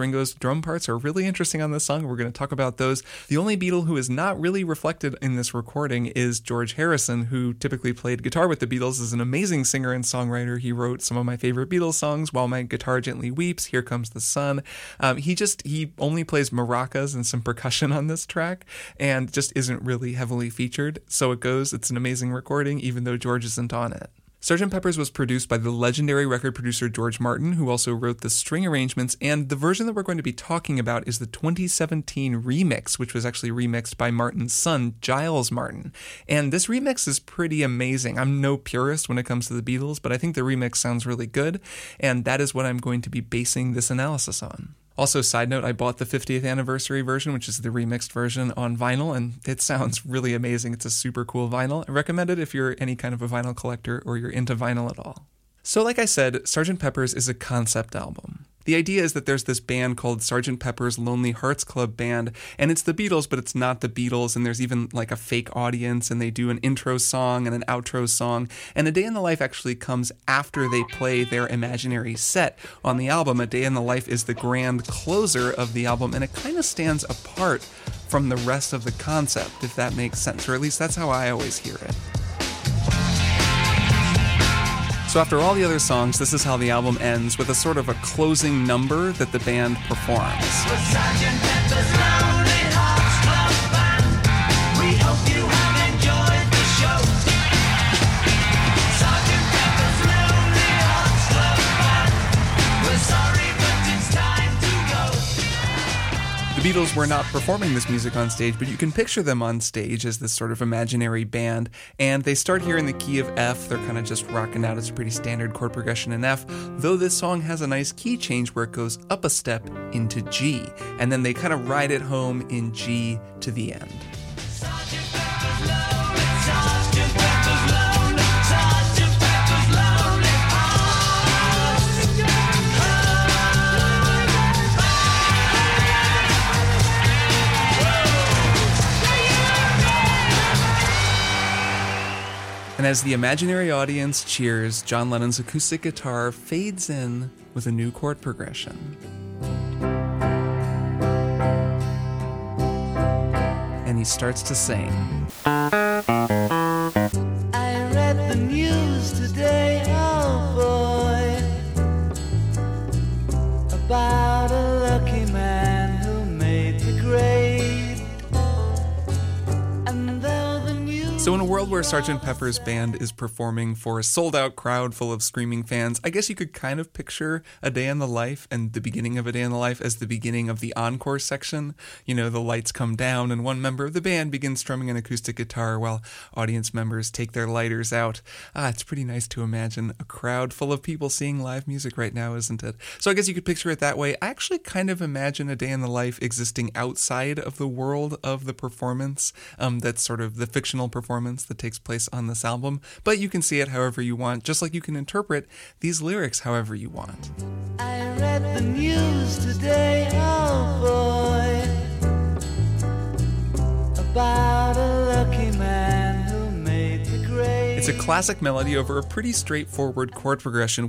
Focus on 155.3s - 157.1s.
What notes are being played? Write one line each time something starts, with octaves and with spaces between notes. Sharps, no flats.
D3
G#3
A#2
G#2
E3
G#2